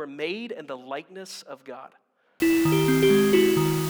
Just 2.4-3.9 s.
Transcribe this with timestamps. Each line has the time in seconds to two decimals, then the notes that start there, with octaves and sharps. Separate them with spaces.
2.42 E4
2.65 D#3
2.72 G4
2.88 C4
3.03 G4
3.10 G#3
3.33 E4 F#4
3.57 D#3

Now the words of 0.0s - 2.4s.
are made in the likeness of God.